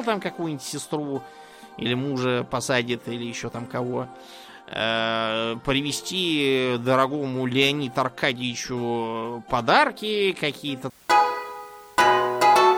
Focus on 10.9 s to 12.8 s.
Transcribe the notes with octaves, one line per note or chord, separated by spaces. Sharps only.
G#4 B4
B2 G#3 B3 B4
G#4 B4
F#4 A4